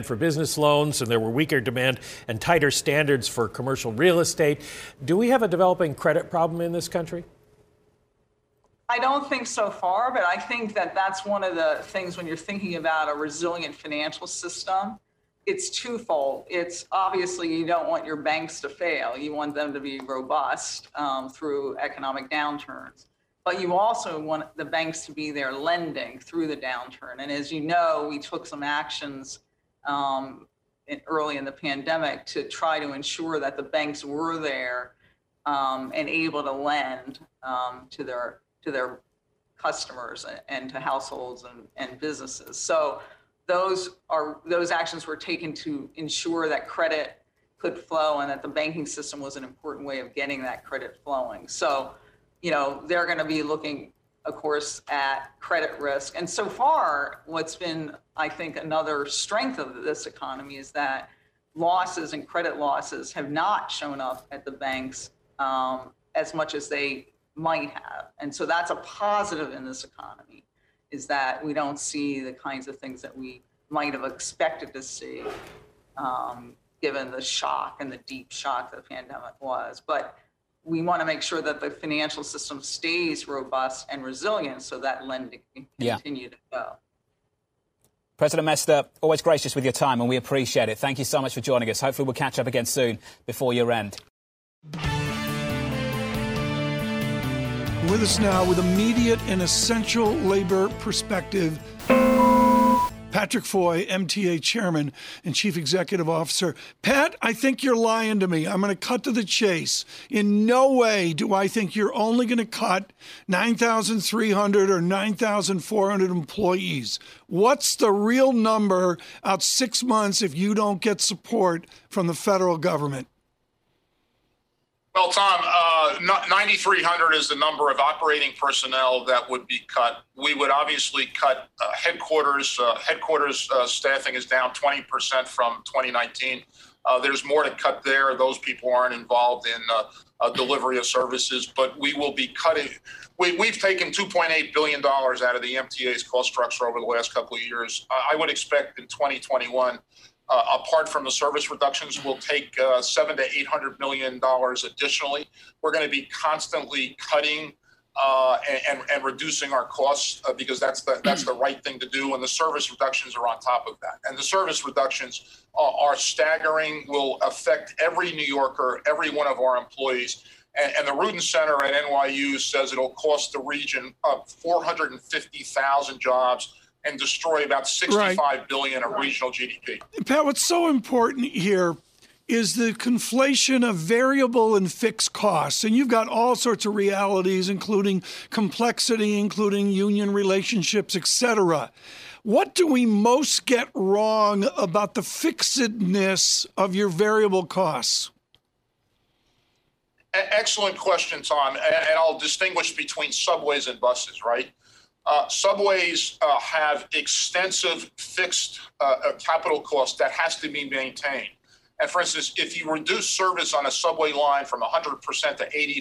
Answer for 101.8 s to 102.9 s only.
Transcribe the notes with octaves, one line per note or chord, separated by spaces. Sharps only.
A3 B3 C5
B5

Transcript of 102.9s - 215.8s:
Patrick Foye, MTA Chairman and Chief Executive Officer. Pat, I think you're lying to me. I'm going to cut to the chase. In no way do I think you're only going to cut 9,300 or 9,400 employees. What's the real number out six months if you don't get support from the federal government? Well, Tom, uh, 9,300 is the number of operating personnel that would be cut. We would obviously cut uh, headquarters. Uh, headquarters uh, staffing is down 20% from 2019. Uh, there's more to cut there. Those people aren't involved in uh, delivery of services, but we will be cutting. We, have taken $2.8 billion out of the MTA's cost structure over the last couple of years. I would expect in 2021 uh, apart from the service reductions, will take uh, seven to eight hundred million dollars additionally. We're going to be constantly cutting uh, and, and, reducing our costs uh, because that's the that's the right thing to do. And the service reductions are on top of that. And the service reductions are staggering. Will affect every New Yorker, every one of our employees. And, and the Rudin Center at NYU says it'll cost the region up 450,000 jobs and destroy about sixty-five right. billion of regional GDP. Pat, what's so important here is the conflation of variable and fixed costs. And you've got all sorts of realities, including complexity, including union relationships, etc. What do we most get wrong about the fixedness of your variable costs? Excellent question, Tom. And I'll distinguish between subways and buses, right? Uh, subways uh, have extensive fixed uh, uh, capital costs that has to be maintained. And for instance, if you reduce service on a subway line from 100% to 80